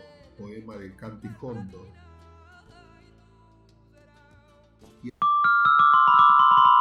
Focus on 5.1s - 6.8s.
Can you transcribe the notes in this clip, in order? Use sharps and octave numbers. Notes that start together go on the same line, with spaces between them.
D6
F6
E6
D6
C6
B5
E6
D6
D6
C6
B5
C6
B5